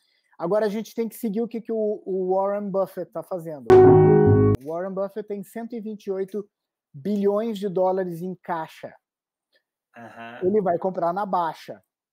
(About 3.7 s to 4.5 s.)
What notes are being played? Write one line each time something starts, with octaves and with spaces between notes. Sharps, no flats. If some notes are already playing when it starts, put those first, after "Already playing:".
Already playing: G#1 F#4
D#3
G#3
G#1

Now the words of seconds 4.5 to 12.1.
O Warren Buffett tem 128 bilhões de dólares em caixa. Aham, Ele vai comprar na baixa.